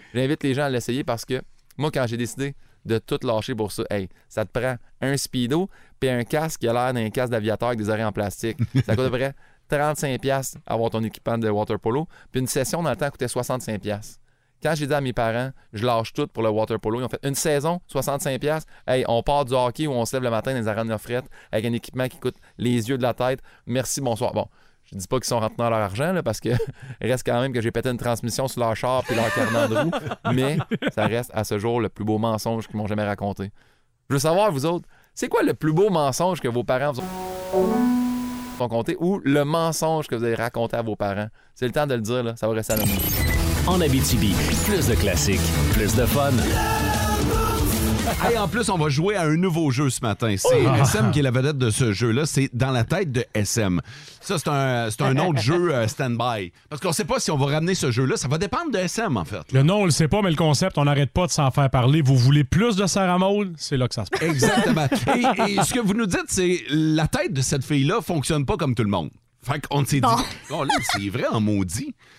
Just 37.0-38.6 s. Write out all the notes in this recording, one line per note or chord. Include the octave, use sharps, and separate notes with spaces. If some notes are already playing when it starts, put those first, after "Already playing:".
Already playing: F#3
F#3
A3
B3